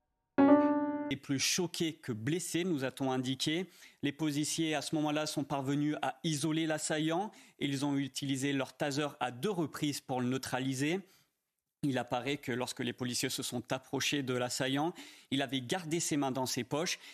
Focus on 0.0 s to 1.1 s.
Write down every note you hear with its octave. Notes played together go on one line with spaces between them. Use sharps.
C#4
D4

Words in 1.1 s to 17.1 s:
est plus choquée que blessée, nous a-t-on indiqué. Les policiers, à ce moment-là, sont parvenus à isoler l'assaillant. Ils ont utilisé leur taser à deux reprises pour le neutraliser. Il apparaît que lorsque les policiers se sont approchés de l'assaillant, il avait gardé ses mains dans ses poches